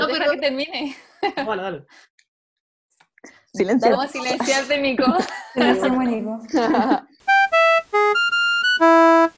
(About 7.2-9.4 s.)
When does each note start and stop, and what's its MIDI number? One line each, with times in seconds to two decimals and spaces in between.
7.28 7.45 79
7.53 7.78 76
7.94 8.12 68
8.15 8.28 89
8.32 8.61 89
8.63 8.76 90
8.81 9.25 64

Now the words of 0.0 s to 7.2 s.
No, deja que termine. Dale. Silencio. Vamos a silenciarte, Nico. Nico.